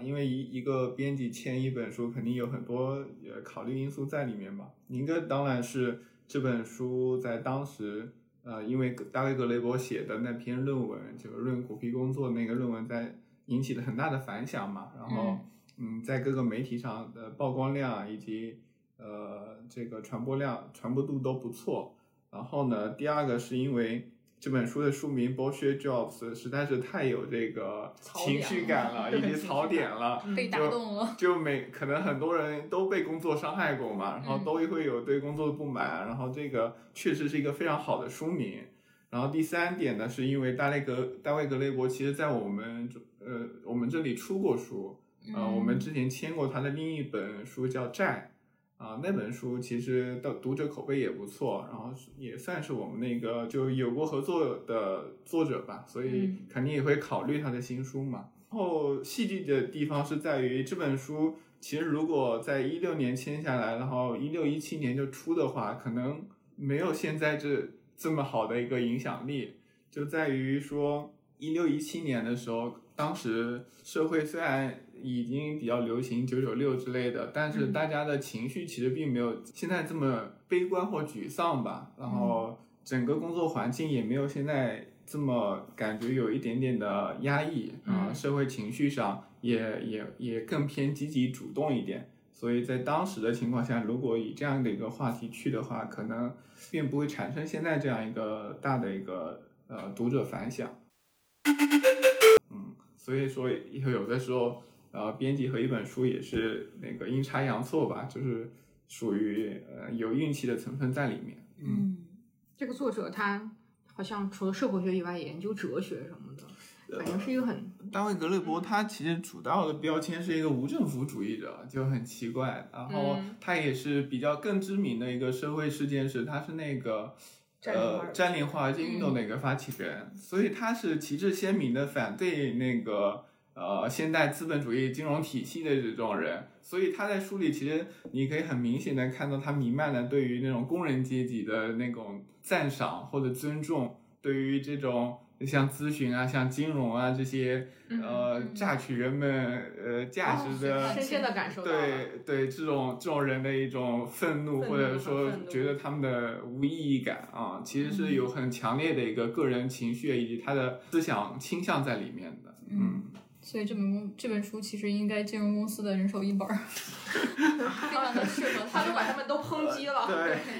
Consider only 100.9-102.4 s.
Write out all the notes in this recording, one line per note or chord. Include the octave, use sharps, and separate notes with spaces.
D4
D4
D4
C5
C5
A4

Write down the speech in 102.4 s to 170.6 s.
嗯，所以说有的时候。呃，编辑和一本书也是那个阴差阳错吧，就是属于呃有运气的成分在里面。嗯，这个作者他好像除了社会学以外，也研究哲学什么的，反正是一个很。大卫·格雷伯他其实主要的标签是一个无政府主义者，就很奇怪。然后他也是比较更知名的一个社会事件是，他是那个呃占领华尔街运动的一个发起人，所以他是旗帜鲜明的反对那个。呃现代资本主义金融体系的这种人，所以他在书里其实你可以很明显的看到他弥漫的对于那种工人阶级的那种赞赏或者尊重，对于这种。像咨询啊，像金融啊这些，呃，榨取人们呃价值的，深深的感受到对对，这种这种人的一种愤怒，或者说觉得他们的无意义感啊，其实是有很强烈的一个个人情绪以及他的思想倾向在里面的。嗯，所以这本公这本书其实应该金融公司的人手一本儿， 非常的适合他就把他们都抨击了， 对。